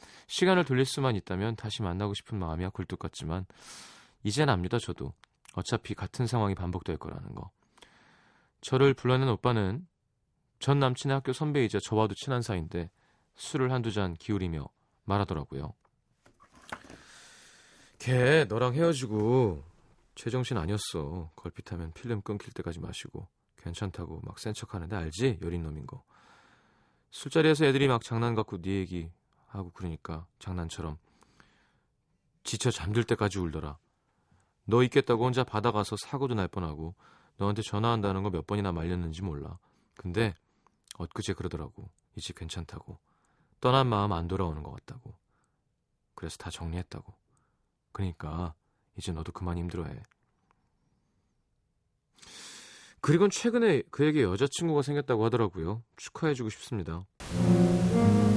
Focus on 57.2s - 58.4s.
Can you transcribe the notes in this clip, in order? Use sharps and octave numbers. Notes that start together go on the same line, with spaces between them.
F2 A#2 F#3
G#2 A#3